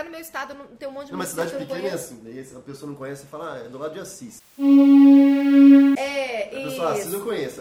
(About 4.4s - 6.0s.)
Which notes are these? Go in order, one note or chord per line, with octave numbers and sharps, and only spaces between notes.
C#4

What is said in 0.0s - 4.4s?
no meu estado não- tem um monte de Não, mas municípios cidade que eu não pequena é conheço. assim. Daí se a pessoa não conhece, fala, ah, é do lado de Assis.